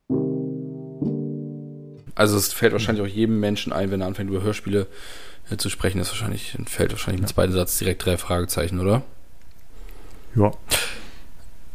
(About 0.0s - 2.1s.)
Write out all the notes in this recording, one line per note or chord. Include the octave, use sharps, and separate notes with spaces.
C3 D#3 G3 C4 G4
D3 G3 A#3